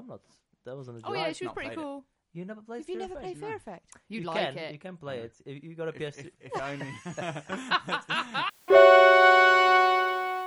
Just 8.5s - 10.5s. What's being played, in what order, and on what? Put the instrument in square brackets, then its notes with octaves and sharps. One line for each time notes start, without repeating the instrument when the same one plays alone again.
[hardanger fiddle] F#4 F#5 [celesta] G4 C#5 E5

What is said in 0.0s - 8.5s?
I'm not. That wasn't. A Oh yeah, she was not pretty played it. cool. You never played Have you Fear never Effect? played Fear Effect? You'd you like can, it. You can play it. If You got a PS. If, if only.